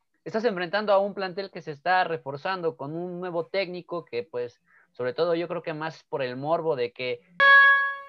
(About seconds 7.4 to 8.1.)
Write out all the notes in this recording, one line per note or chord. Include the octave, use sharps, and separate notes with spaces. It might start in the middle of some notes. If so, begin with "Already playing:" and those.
Already playing: C#5